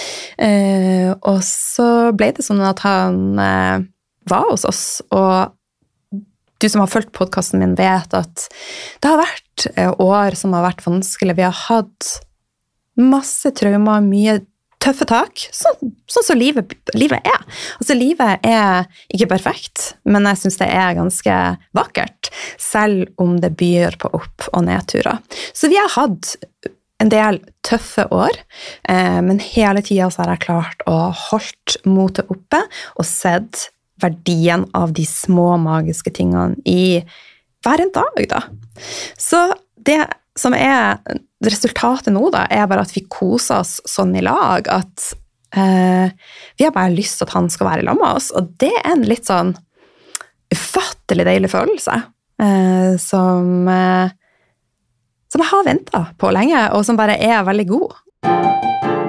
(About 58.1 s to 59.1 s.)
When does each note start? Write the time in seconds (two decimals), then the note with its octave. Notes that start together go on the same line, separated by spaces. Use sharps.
58.23 D3 F3 G#3 D4 G5
58.43 G5
58.62 G5
58.82 D3 F3 G#3 D4